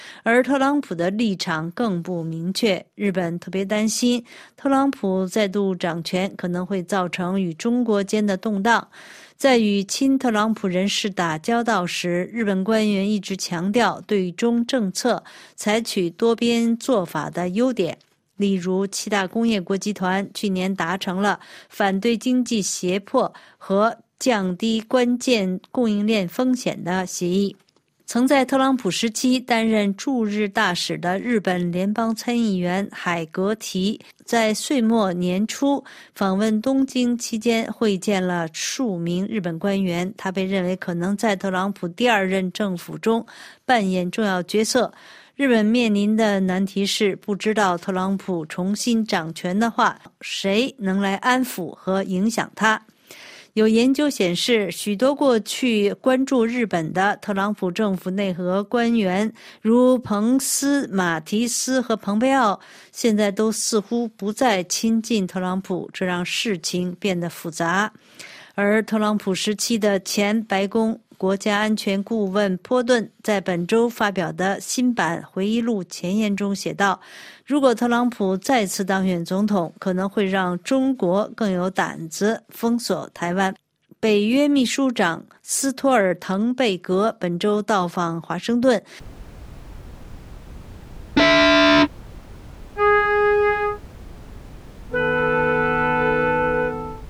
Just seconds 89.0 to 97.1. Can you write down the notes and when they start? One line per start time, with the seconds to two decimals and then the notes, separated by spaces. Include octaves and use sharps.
91.17 D4 E5
92.78 G#4
94.92 D#3 B3 A4 B4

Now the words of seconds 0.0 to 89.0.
而特朗普的立场更不明确。日本特别担心特朗普再度掌权可能会造成与中国间的动荡。在与亲特朗普人士打交道时，日本官员一直强调对中政策采取多边做法的优点，例如七大工业国集团去年达成了反对经济胁迫和。降低关键供应链风险的协议。曾在特朗普时期担任驻日大使的日本联邦参议员海格提，在岁末年初访问东京期间会见了数名日本官员。他被认为可能在特朗普第二任政府中扮演重要角色。日本面临的难题是，不知道特朗普重新掌权的话，谁能来安抚和影响他。有研究显示，许多过去关注日本的特朗普政府内阁官员，如彭斯、马提斯和蓬佩奥，现在都似乎不再亲近特朗普，这让事情变得复杂。而特朗普时期的前白宫。国家安全顾问波顿在本周发表的新版回忆录前言中写道：“如果特朗普再次当选总统，可能会让中国更有胆子封锁台湾。”北约秘书长斯托尔滕贝格本周到访华盛顿，